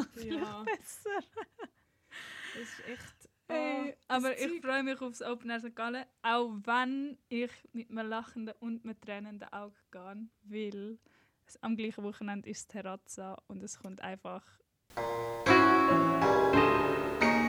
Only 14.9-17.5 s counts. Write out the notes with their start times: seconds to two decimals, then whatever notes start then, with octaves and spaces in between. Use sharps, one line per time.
14.97 A#2
15.46 C#4 E4 F#4 C5 G#5 D6
15.88 E3 C#5
16.22 C#2 A#2 G3 G#5
16.53 D2 A4 C5 D#5 E7
17.21 A#3 D#4 G#4 C#5 A#6 C#7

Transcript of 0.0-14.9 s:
Vielleicht Ja. besser. Das ist echt. Hey, oh, das aber ich freue mich aufs Open Air St. Gallen, auch wenn ich mit einem lachenden und mit tränenden Auge gehe, weil es am gleichen Wochenende ist Terrazza und es kommt einfach